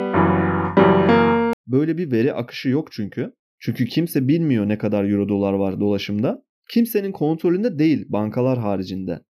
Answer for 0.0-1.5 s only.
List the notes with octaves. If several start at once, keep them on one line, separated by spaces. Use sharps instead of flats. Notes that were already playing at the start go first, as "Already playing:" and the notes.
Already playing: G3 B3
F#1 F#2 E3
F#1 F#2 E3 G3
A#3